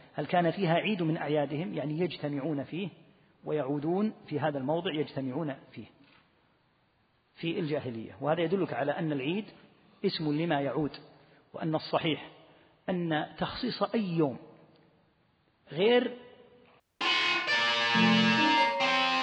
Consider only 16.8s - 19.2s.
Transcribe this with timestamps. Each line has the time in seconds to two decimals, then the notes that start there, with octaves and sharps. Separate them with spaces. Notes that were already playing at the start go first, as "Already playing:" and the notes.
17.02 F4 F#5
17.48 A#3 D5
17.95 C3 F3 A3
18.38 C#4 D#4
18.57 C#5 A#5 C7
18.81 F3 C4